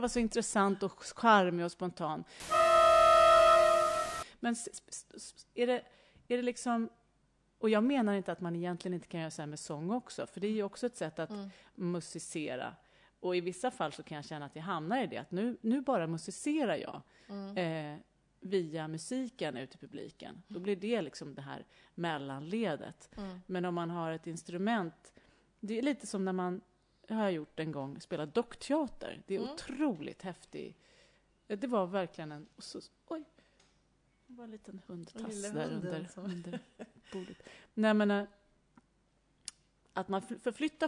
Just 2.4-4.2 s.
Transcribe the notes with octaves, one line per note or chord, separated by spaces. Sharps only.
F4 D#5 E5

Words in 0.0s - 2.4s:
vara så intressant och charmig och spontan.